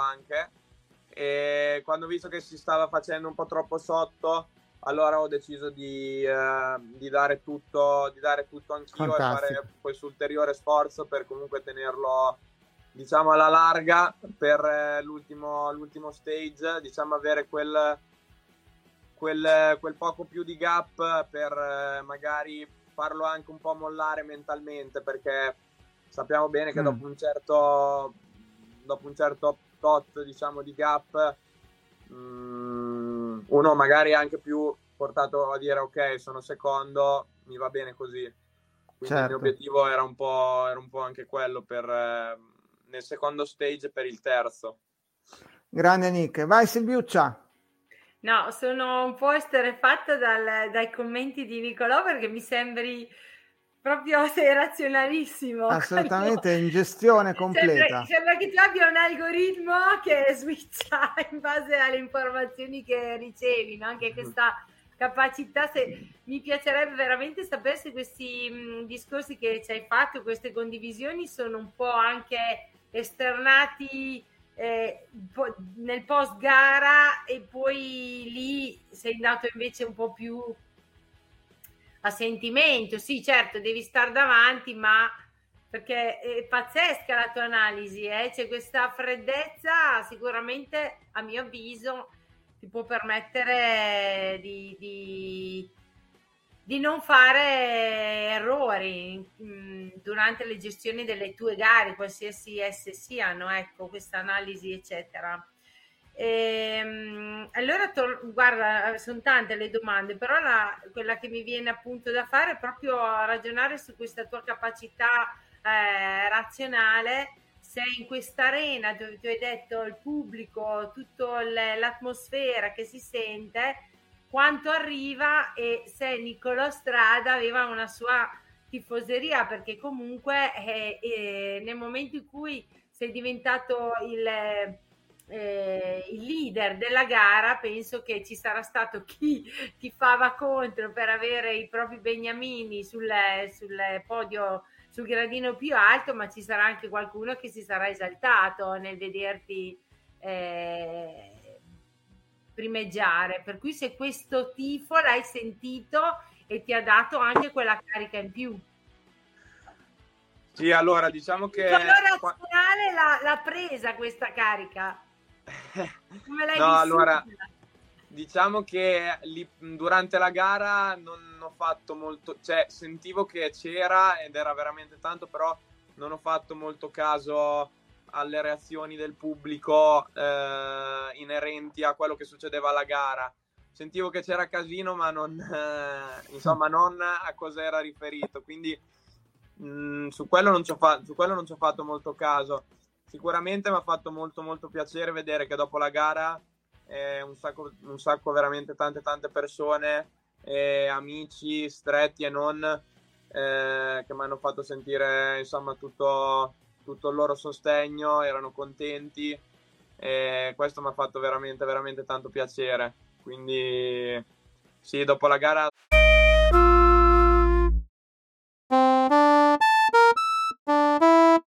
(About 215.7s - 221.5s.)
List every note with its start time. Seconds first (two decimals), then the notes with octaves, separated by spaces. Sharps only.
215.92 A1 D#5 D7
216.52 F4 E6
218.71 C4
219.10 D4
219.61 A5
219.94 A#4
220.17 E6
220.68 D4
221.01 E4